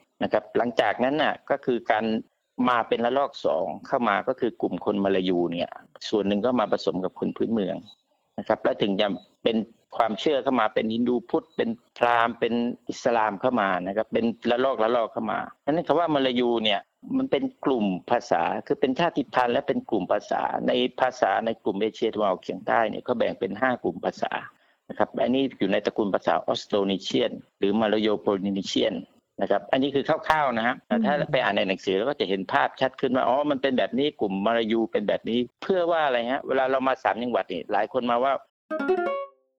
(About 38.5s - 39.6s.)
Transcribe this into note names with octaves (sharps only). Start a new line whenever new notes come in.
D#4
C#4
F#4
F4
C#5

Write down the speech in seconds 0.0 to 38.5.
นะครับหลังจากนั้นน่ะก็คือการมาเป็นระลอกสองเข้ามาก็คือกลุ่มคนมาลายูเนี่ยส่วนหนึ่งก็มาผสมกับคนพื้นเมืองนะครับแล้วถึงจะเป็นความเชื่อเข้ามาเป็นฮินดูพุทธเป็นพราหมณ์เป็นอิสลามเข้ามานะครับเป็นระลอกระลอกเข้ามาดังนั้นคำว่ามาลายูเนี่ย มันเป็นกลุ่มภาษาคือเป็นชาติพันธุ์และเป็นกลุ่มภาษา ในภาษาในกลุ่มเอเชียตะวันออกเฉียงใต้เนี่ยเขาแบ่งเป็น5กลุ่มภาษา นะครับอันนี้อยู่ในตระกูลภาษาออสโตนิเชียน หรือมาลาโยโพลินีเชียนนะครับอันนี้คือคร่าวๆนะฮะถ้าไปอ่านในหนังสือเราก็จะเห็นภาพชัดขึ้นว่าอ๋อมันเป็นแบบนี้กลุ่มมาลายูเป็นแบบนี้ เพื่อว่าอะไรฮะเวลาเรามาสามจังหวัดนี่หลายคนมาว่า